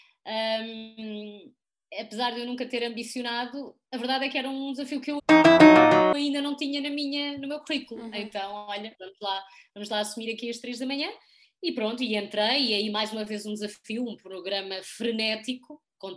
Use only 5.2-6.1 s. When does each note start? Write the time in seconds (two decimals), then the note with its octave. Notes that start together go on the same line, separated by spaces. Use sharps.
5.29 F2 D#4
5.44 F2 E4
5.60 F#3 D#4
5.76 A#2
5.91 F#3